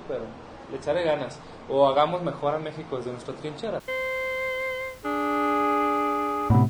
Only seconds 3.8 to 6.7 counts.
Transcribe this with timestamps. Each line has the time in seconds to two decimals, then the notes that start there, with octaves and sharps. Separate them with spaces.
3.88 C5
5.05 D4 G#4
6.50 A2 C3 B3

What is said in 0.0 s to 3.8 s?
pero le echaré ganas. O hagamos mejor a México desde nuestra trinchera,